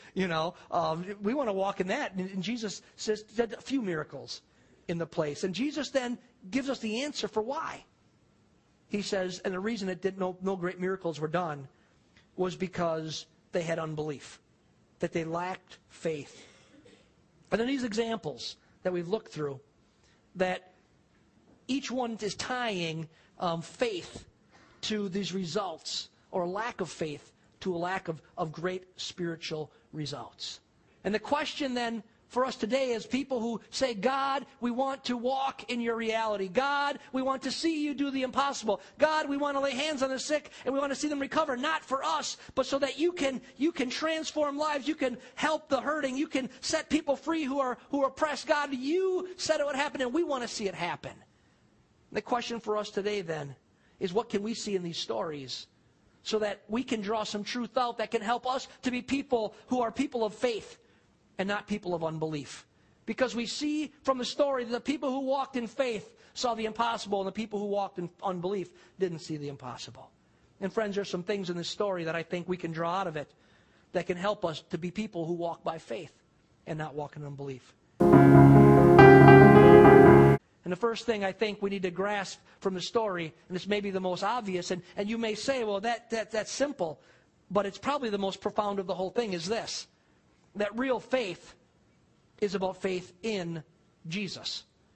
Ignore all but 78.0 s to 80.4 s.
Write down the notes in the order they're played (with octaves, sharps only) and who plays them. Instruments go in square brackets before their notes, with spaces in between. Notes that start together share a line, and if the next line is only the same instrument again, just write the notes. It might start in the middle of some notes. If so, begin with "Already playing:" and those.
Already playing: [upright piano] C#2 C#3 F3 G#3
C#3
C#2
G#3
F3
C#3 G4
C#2
G4
G#3
G#4
F3
G#4
C#3 G4
C#2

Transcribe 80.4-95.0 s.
And the first thing I think we need to grasp from the story, and this may be the most obvious, and, and you may say, well, that, that, that's simple but it's probably the most profound of the whole thing, is this that real faith is about faith in Jesus.